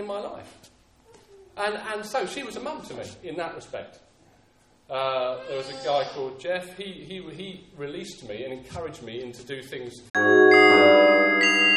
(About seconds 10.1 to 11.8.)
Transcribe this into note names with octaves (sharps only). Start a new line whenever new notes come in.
G#2 F#4 G#6
D#6 C7
G2 G#4 B4
B6 F7